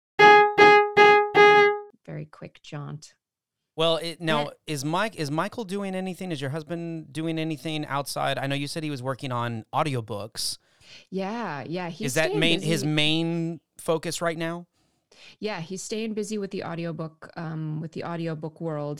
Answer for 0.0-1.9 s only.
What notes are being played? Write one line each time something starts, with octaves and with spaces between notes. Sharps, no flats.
G#4
G#4
G#4
G#4